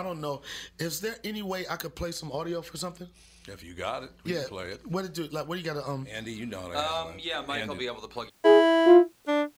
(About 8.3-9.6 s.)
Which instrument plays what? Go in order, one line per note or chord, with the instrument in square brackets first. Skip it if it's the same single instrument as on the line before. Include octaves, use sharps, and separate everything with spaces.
[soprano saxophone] E4 [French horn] G#4
[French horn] F4
[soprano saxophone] D4